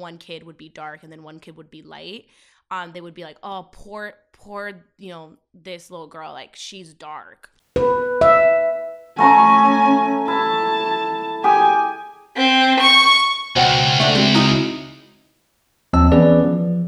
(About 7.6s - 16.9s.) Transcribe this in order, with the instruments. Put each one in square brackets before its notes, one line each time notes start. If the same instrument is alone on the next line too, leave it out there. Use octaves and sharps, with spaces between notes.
[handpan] B4
E5
[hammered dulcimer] A3 A#5 C#6 [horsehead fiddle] C#4 G#5
[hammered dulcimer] E4 [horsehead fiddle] A5
[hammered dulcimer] G4 G#4 [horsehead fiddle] G#5
[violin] C4
C#6
[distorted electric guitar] C#2 [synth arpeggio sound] B2 [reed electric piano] C5 F#5 G5
[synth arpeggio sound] A3 D4
[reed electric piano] G#3 C4 F#4 [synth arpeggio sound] G5
[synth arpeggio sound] D#4 E4 D#6
[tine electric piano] D#2 F3 C4 D#5 A5 E6
E3 B3 C#4 G#4 B4 D5
F3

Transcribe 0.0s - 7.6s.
one kid would be dark and then one kid would be light. Um they would be like oh poor poor you know this little girl like she's dark